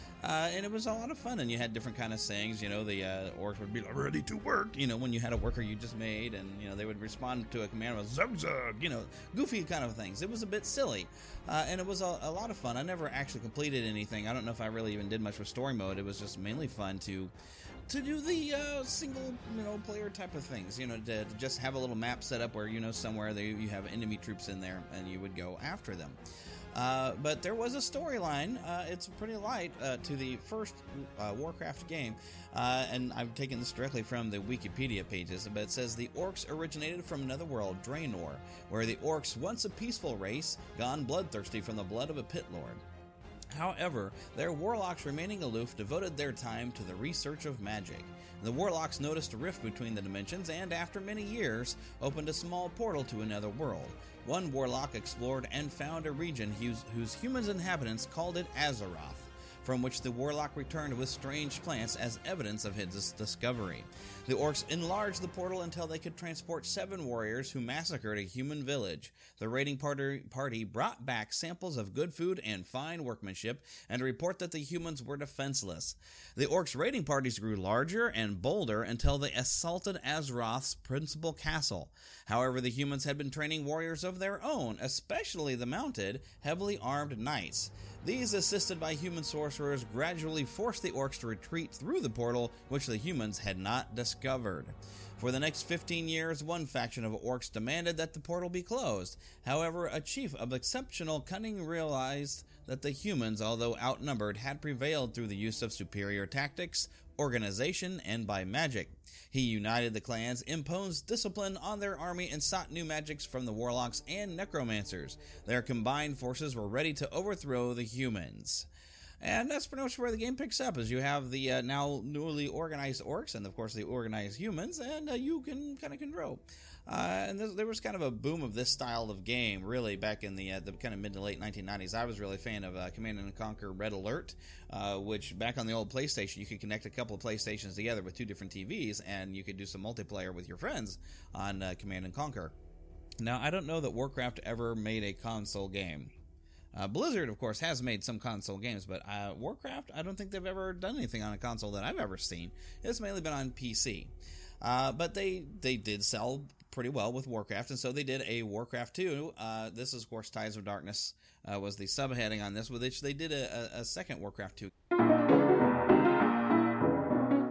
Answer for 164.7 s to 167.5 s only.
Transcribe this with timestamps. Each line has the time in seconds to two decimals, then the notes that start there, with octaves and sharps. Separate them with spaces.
164.91 F4
164.99 A#1 A#2 E4
165.09 D#4
165.18 D4
165.29 C#2 C#3 E3 C#4
165.39 D4
165.49 F#4
165.60 F1 E2 B2
165.89 C#2 C3 D#3 F#4
166.05 F4
166.19 A#1 A#2
166.49 A#1 A#2 E4
166.80 F1 F2 C#3 E3
167.10 B2 D4
167.15 B1
167.20 C4
167.31 C#4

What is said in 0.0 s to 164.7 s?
Uh, and it was a lot of fun, and you had different kind of sayings. You know, the uh, orcs would be like, "Ready to work." You know, when you had a worker you just made, and you know they would respond to a command with "zug zug." You know, goofy kind of things. It was a bit silly, uh, and it was a, a lot of fun. I never actually completed anything. I don't know if I really even did much with story mode. It was just mainly fun to to do the uh, single you know player type of things. You know, to, to just have a little map set up where you know somewhere they, you have enemy troops in there, and you would go after them. Uh, but there was a storyline. Uh, it's pretty light uh, the first uh, Warcraft game, uh, and I've taken this directly from the Wikipedia pages. But it says the orcs originated from another world, Draenor, where the orcs, once a peaceful race, gone bloodthirsty from the blood of a pit lord. However, their warlocks remaining aloof devoted their time to the research of magic. The warlocks noticed a rift between the dimensions and, after many years, opened a small portal to another world. One warlock explored and found a region whose, whose humans inhabitants called it Azeroth from which the warlock returned with strange plants as evidence of his discovery. The orcs enlarged the portal until they could transport seven warriors who massacred a human village. The raiding party brought back samples of good food and fine workmanship and report that the humans were defenseless. The orcs' raiding parties grew larger and bolder until they assaulted Azeroth's principal castle. However, the humans had been training warriors of their own, especially the mounted, heavily armed knights. These, assisted by human sorcerers, gradually forced the orcs to retreat through the portal, which the humans had not discovered. For the next 15 years, one faction of orcs demanded that the portal be closed. However, a chief of exceptional cunning realized that the humans, although outnumbered, had prevailed through the use of superior tactics, organization, and by magic. He united the clans, imposed discipline on their army, and sought new magics from the warlocks and necromancers. Their combined forces were ready to overthrow the humans. And that's pretty much where the game picks up, as you have the uh, now newly organized orcs and, of course, the organized humans, and uh, you can kind of control. Uh, and there was kind of a boom of this style of game, really, back in the uh, the kind of mid to late 1990s. I was really a fan of uh, Command and Conquer Red Alert, uh, which back on the old PlayStation, you could connect a couple of PlayStations together with two different TVs, and you could do some multiplayer with your friends on Command and Conquer. Now, I don't know that Warcraft ever made a console game. Uh, Blizzard, of course, has made some console games, but uh, Warcraft, I don't think they've ever done anything on a console that I've ever seen. It's mainly been on PC. Uh, but they they did sell pretty well with Warcraft, and so they did a Warcraft 2. Uh, this is, of course, Tides of Darkness uh, was the subheading on this, with which they did a, a, second Warcraft 2